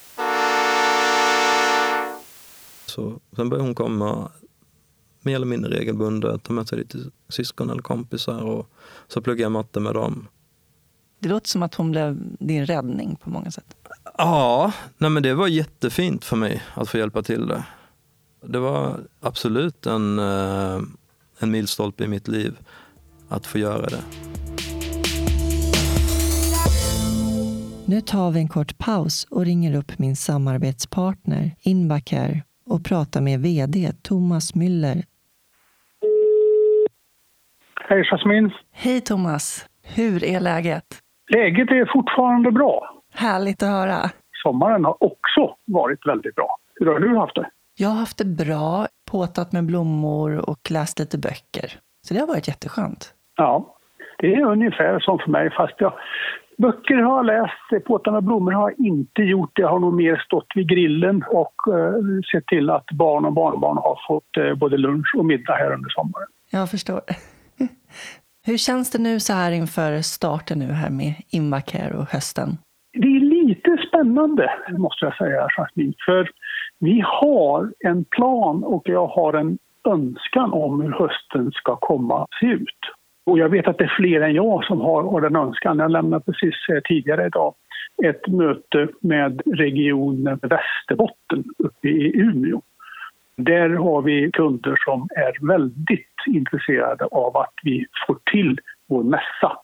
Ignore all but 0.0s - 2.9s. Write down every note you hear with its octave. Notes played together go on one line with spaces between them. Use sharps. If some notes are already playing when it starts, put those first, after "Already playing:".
A#3 D4 F#4 A4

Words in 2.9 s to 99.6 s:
Så, sen började hon komma mer eller mindre regelbundet, ta med sig lite syskon eller kompisar och så pluggar jag matte med dem. Det låter som att hon blev din räddning på många sätt. Ja, nej men det var jättefint för mig att få hjälpa till det. Det var absolut en, eh, en milstolpe i mitt liv att få göra det. Nu tar vi en kort paus och ringer upp min samarbetspartner Invacare och pratar med VD Thomas Müller Hej Jasmin. Hej Thomas. Hur är läget? Läget är fortfarande bra. Härligt att höra. Sommaren har också varit väldigt bra. Hur har du haft det? Jag har haft det bra, påtat med blommor och läst lite böcker. Så det har varit jätteskönt. Ja, det är ungefär som för mig fast jag Böcker har jag läst, påtat med blommor har jag inte gjort. Jag har nog mer stått vid grillen och uh, sett till att barn och barnbarn har fått uh, både lunch och middag här under sommaren. Jag förstår. Hur känns det nu så här inför starten nu här med Invacare och hösten? Det är lite spännande måste jag säga, Jasmin. För vi har en plan och jag har en önskan om hur hösten ska komma att se ut. Och jag vet att det är fler än jag som har den önskan. Jag lämnade precis eh, tidigare idag ett möte med regionen Västerbotten uppe i Umeå. Där har vi kunder som är väldigt intresserade av att vi får till vår mässa.